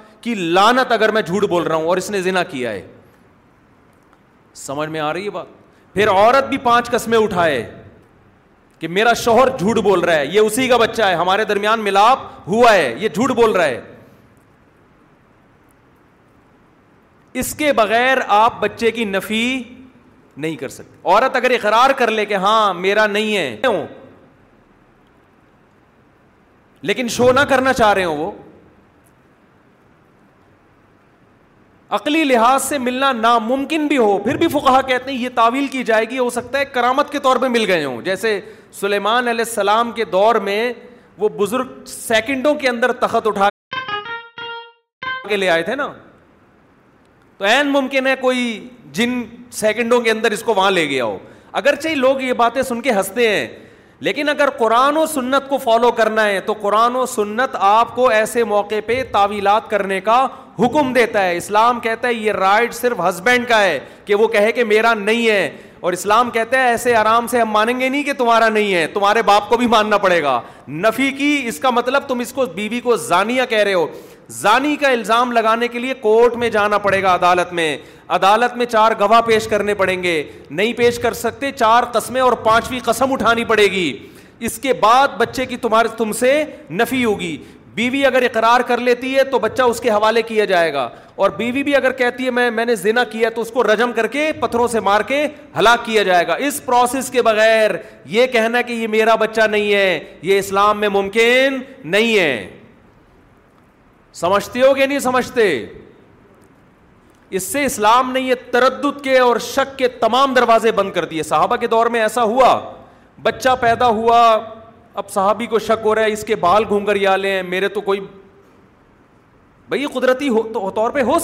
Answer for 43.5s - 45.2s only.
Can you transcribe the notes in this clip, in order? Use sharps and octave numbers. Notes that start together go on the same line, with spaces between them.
C5
G#4
A#4
A#4
C5